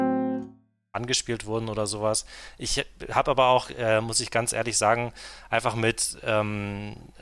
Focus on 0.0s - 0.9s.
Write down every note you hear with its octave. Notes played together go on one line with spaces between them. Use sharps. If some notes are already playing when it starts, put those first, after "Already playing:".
Already playing: A2 F#3 C4